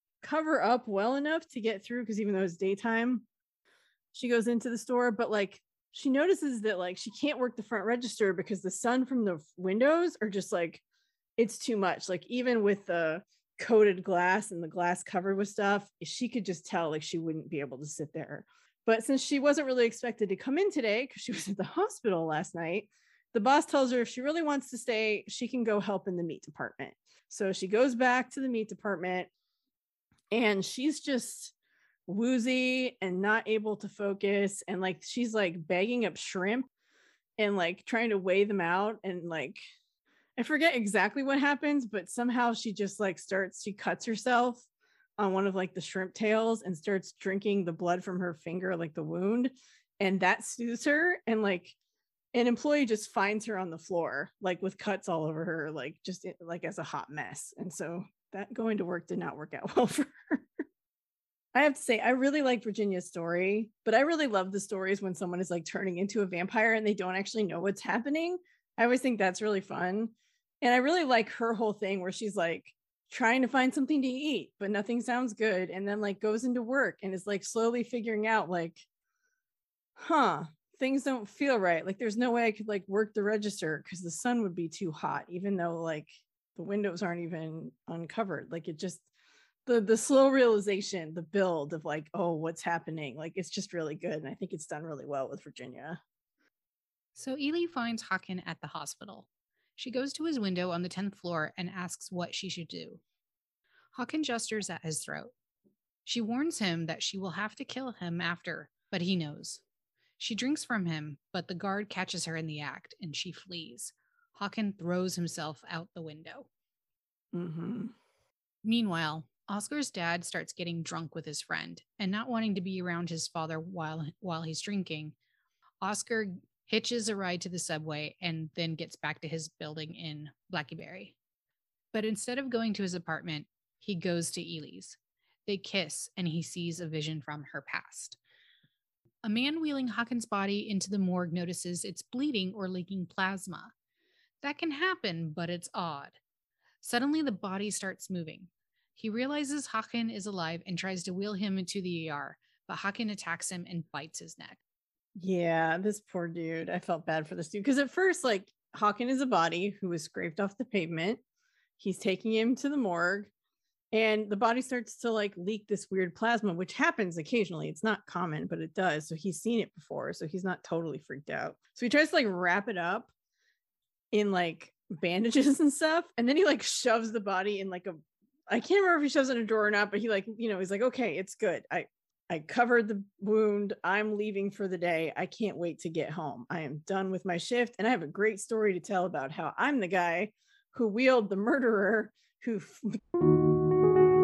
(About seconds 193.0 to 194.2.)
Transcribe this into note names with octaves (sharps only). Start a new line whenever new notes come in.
F4
D#2 D#3 A#3 D#4 F#4
F#4
G#4
F#4